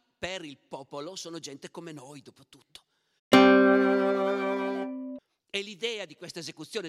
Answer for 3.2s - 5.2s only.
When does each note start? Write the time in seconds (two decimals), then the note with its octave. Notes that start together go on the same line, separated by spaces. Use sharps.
3.33 G3 C4